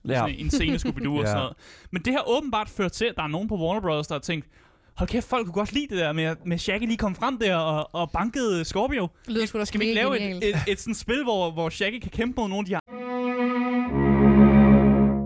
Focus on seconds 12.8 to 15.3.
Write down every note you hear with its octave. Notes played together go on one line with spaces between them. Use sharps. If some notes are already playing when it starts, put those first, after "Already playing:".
B3
C#2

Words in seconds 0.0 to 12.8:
Mm. Ja. Ja. Sådan en scene Scooby-Doo og Ja. sådan noget. Men det har åbenbart ført til, at der er nogen på Warner Bros., der har tænkt, hold kæft, folk kunne godt lide det der med, med Shaggy lige kom frem der og, og bankede Scorpio. Det lyder sgu da Skal vi ikke lave genialt. et, et, et sådan spil, hvor, hvor Shaggy kan kæmpe mod nogle af de her